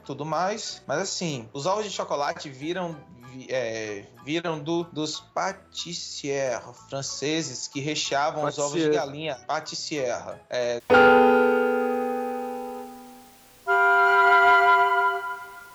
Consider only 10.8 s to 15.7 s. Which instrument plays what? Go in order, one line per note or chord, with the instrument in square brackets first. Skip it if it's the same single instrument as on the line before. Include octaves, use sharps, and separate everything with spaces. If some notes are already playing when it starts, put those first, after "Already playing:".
[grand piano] B3 G#4 A4 G5 F6
[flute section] G4 F5 B5 F6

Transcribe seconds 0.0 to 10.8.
Tudo mais. Mas assim, os ovos de chocolate viram vi- é, viram do, dos pâtissières franceses que recheavam os ovos de galinha, pâtissière, é,